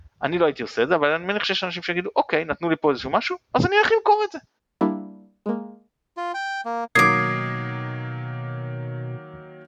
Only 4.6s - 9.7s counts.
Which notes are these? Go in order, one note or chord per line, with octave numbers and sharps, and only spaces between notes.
G3 A#3 D4 E4
G#3 A#3
F4
G5
A#3
B2 D#3 F#3 A#3 D6 D#6 G#6 C7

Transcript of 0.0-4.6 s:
אני לא הייתי עושה את זה, אבל אני מניח שיש אנשים שיגידו, אוקיי, נתנו לי פה איזשהו משהו, אז אני הולך למכור את זה.